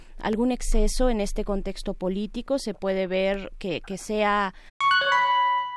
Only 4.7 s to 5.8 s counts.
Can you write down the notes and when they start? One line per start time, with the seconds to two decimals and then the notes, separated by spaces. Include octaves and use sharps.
4.81 C#6
4.91 F#6
5.01 C#5
5.12 B5